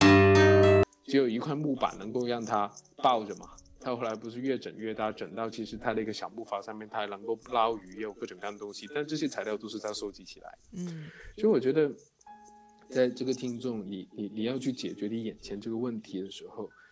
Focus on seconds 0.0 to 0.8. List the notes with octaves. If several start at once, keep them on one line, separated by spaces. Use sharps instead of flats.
G2
D#4
E5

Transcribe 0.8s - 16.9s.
只有一块木板能够让他抱着嘛，他后来不是越整越大，整到其实他那个小木筏上面他还能够捞鱼，也有各种各样的东西，但这些材料都是他收集起来。嗯所以我觉得，在这个听众，你你你要去解决你眼前这个问题的时候，